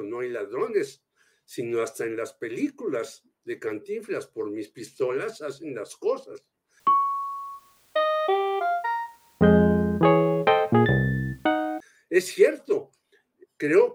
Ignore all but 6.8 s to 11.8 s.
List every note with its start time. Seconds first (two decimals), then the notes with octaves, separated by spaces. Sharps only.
6.87 C#6
7.95 D#5
8.28 G4
8.61 F5
8.84 A#5
9.41 F2 G#3 G6
10.01 E3 G#4 C#5
10.47 A4 C5 D#5 G5
10.72 A#2 G#4
10.86 C2 A6
11.45 D#4 F#5